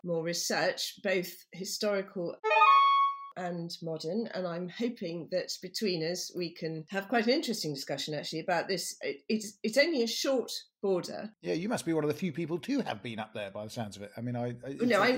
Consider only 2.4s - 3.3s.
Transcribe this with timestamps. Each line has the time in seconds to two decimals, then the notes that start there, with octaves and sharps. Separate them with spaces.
2.45 A4
2.50 D#5
2.56 A5
2.61 D#6
2.66 C#6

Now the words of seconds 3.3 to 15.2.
and modern. And I'm hoping that between us we can have quite an interesting discussion actually about this. It's it's only a short border. Yeah, you must be one of the few people to have been up there by the sounds of it. I mean, I no, I